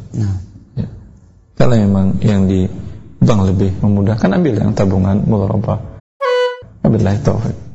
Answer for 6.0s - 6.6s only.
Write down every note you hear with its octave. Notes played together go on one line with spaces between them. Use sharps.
C#5
B4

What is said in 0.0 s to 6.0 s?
Nah. Ya. Kalau memang yang di bank lebih memudahkan ambil yang tabungan mudharabah.